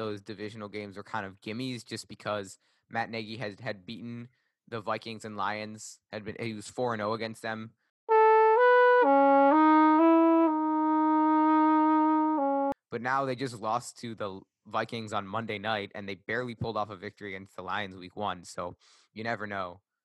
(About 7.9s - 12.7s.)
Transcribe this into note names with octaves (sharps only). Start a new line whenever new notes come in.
A4
B4
C#4
D#4
E4
D#4
C#4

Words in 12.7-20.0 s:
but now they just lost to the Vikings on Monday night, and they barely pulled off a victory against the Lions week one. So you never know;